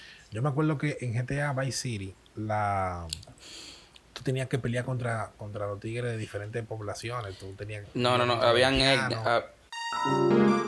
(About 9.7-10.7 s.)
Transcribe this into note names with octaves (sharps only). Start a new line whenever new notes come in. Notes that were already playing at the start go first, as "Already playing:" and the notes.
A#5
B5 E6
C#3 G3 F4
G#3 A#3
A3 D6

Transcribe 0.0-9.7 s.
Yo me acuerdo que en GTA Vice City, la, tú tenías que pelear contra, contra los tigres de diferentes poblaciones. Tú tenías No, no, no, habían, etnia- hab-